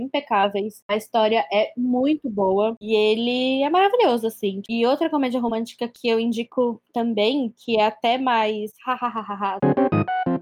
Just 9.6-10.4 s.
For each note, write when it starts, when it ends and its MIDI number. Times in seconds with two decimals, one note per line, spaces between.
9.62 9.72 50
9.62 9.72 54
9.62 9.72 60
9.62 9.72 68
9.77 9.87 60
9.77 9.87 61
9.77 9.87 67
9.92 10.02 44
9.92 10.02 51
9.92 10.02 53
9.92 10.02 87
10.08 10.23 78
10.26 10.36 53
10.26 10.36 60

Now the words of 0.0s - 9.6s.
impecáveis, a história é muito boa e ele é maravilhoso, assim. E outra comédia romântica que eu indico também, que é até mais hahaha